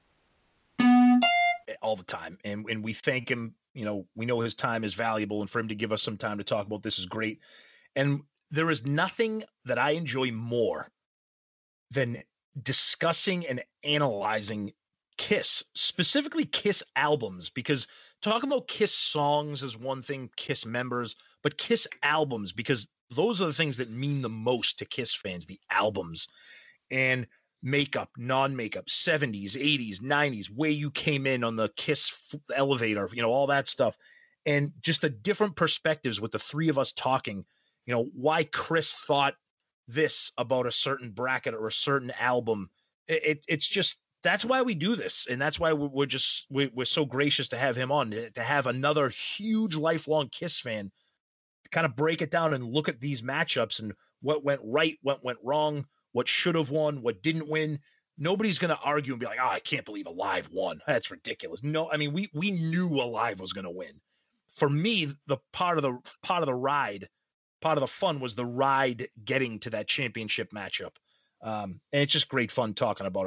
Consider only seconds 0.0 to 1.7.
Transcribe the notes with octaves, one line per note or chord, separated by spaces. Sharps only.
B3
F5